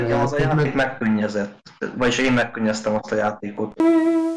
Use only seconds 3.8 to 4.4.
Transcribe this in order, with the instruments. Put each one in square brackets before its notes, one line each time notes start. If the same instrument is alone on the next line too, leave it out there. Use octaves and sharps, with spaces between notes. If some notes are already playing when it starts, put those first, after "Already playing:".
Already playing: [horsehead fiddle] E4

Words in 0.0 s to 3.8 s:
Engem az a játék meg... megkönnyezett, vagyis én megkönnyeztem azt a játékot.